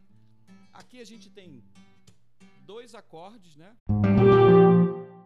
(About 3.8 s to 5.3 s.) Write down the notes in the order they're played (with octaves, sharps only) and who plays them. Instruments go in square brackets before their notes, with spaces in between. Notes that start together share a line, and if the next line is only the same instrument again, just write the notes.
[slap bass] G#2
G3
[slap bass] A#2 [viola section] G4
[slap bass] A#2
F3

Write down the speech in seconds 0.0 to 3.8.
Aqui a gente tem dois acordes, né?